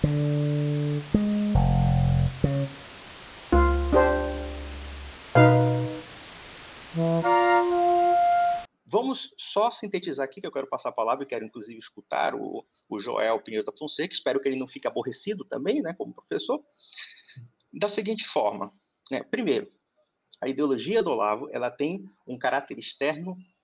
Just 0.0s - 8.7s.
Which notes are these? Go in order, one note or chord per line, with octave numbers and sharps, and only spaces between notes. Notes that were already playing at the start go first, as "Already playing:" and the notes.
D3
G#3
F1
C#3
C#2 F4
D4 G4 C5
B2 D#4 B4 F5
E3
F4 D5 F5 A#5
F5